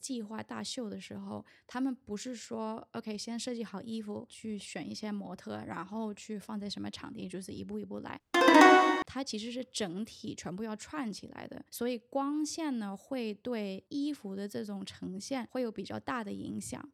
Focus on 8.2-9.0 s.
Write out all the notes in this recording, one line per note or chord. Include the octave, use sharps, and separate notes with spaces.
F4
C5
E4
D#4
F#4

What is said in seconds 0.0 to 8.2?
计划大秀的时候，他们不是说 OK 先设计好衣服，去选一些模特，然后去放在什么场地，就是一步一步来。